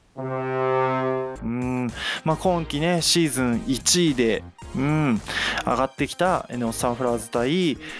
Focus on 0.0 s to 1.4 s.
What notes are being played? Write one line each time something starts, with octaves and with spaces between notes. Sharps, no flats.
C3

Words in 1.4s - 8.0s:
うん。まあ今季ね、シーズン1位で、うん、上がってきたエネオスサンフラーズ対、